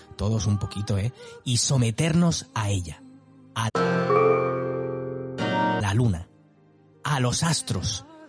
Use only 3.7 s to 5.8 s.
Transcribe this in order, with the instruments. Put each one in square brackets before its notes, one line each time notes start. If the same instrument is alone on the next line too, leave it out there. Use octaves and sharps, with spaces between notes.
[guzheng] F2 C3 F3 [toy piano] A#4
[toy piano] G#4
A4
[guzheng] A#2 F#3 A#3 D#4